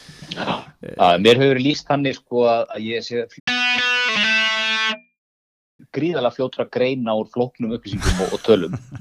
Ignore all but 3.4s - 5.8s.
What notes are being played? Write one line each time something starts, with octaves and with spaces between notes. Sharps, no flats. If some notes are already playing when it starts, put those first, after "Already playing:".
B3
B3
A3
G#3
A3